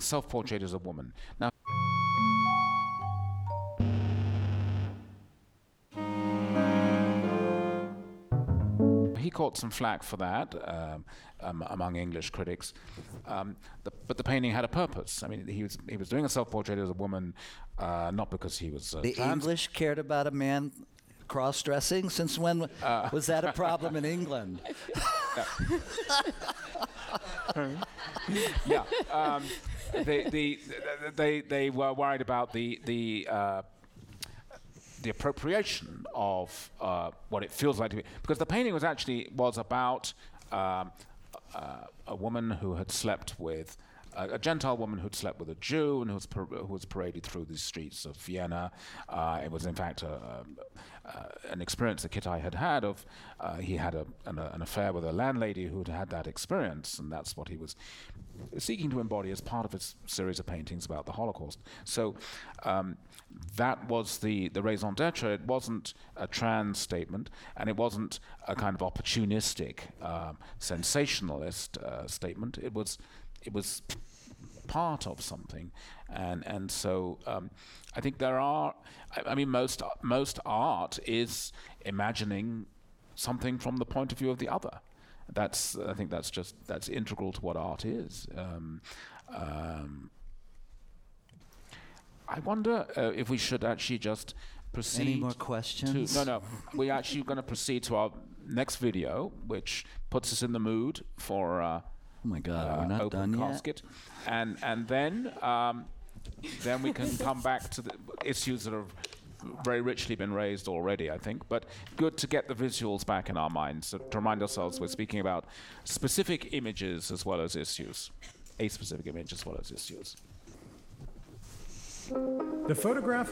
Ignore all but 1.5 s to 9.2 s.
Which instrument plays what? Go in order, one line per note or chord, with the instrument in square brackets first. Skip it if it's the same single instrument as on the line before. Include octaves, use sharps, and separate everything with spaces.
[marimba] G#2 C3 F3 [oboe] C#6
[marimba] C3 A3
F#5 G5
G2 F#5 G5
D5 A#5
[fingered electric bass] D2 G2 A#3
[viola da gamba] G#2 G3 [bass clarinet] D#4
[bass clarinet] C#4 [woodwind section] D#4
[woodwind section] F2 F3 [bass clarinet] F4
[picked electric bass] B2 D3
E2 G2 C3
G#2
[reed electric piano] A3 C#4